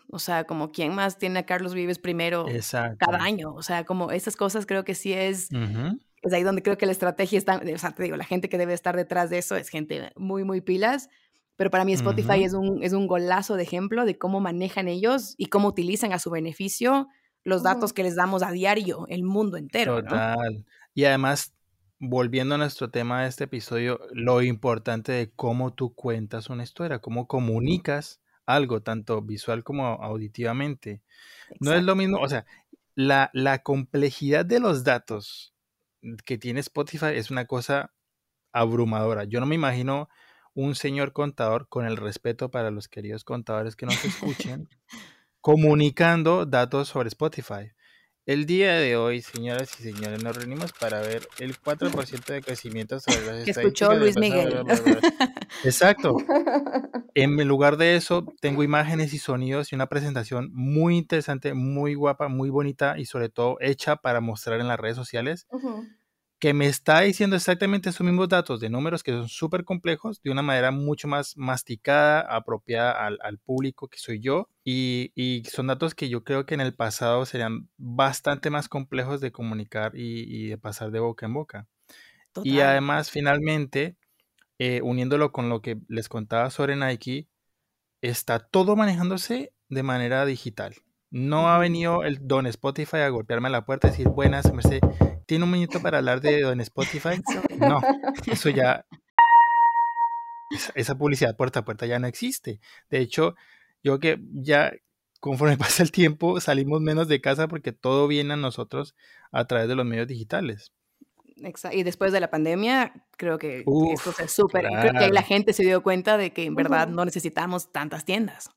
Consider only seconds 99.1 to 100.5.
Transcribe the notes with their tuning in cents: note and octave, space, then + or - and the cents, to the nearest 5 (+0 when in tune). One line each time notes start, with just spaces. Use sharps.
A#5 +10